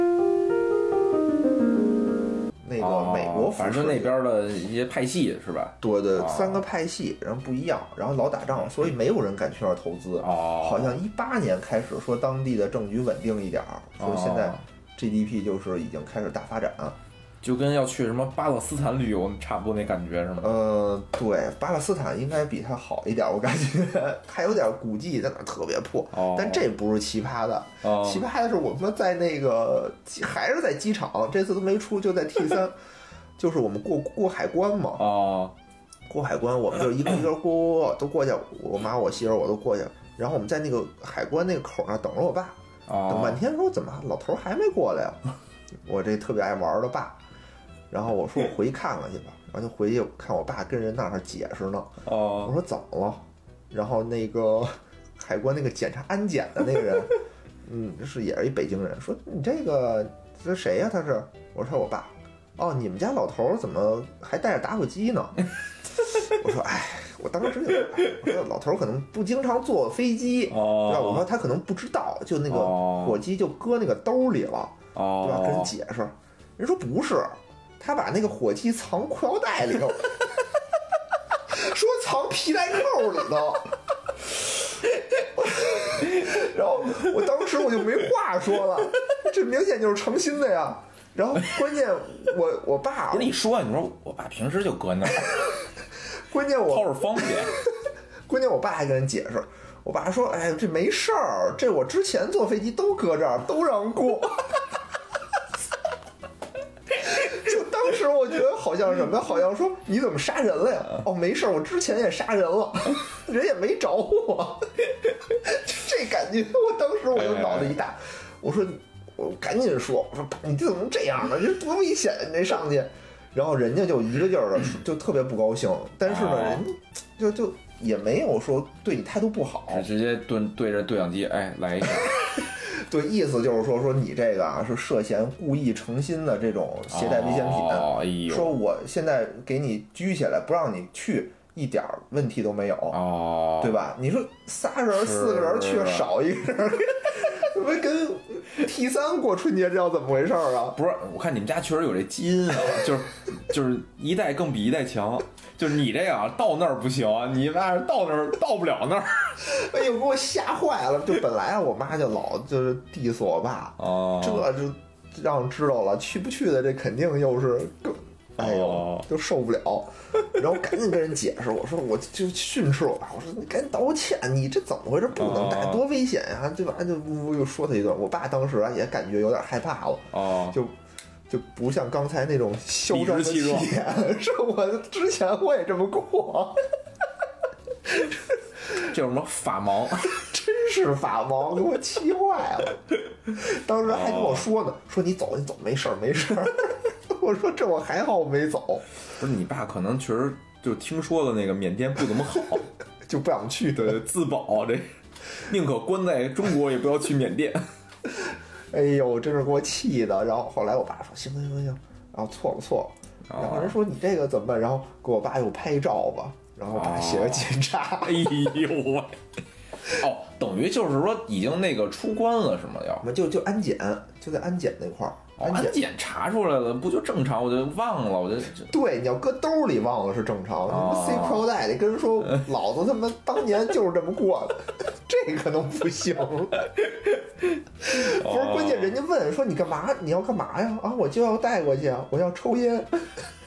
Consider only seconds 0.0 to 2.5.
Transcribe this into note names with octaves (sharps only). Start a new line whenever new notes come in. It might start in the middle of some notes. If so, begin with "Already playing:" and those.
Already playing: F4
G4
A#4
G#4
G4
D#4
D4
C4
A#3
G#3
A#3